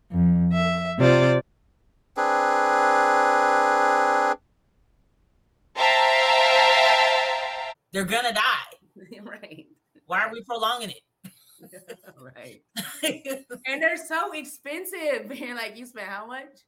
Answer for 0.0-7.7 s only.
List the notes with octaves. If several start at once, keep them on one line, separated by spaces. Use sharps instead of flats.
F2
E5
C3 F4 C5 D5
C4 D4 G#4 B4
C5 E5 F5 G5 A5 A#5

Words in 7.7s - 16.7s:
They're gonna die. right. Why are we prolonging it? right. And they're so expensive. And like you spent how much?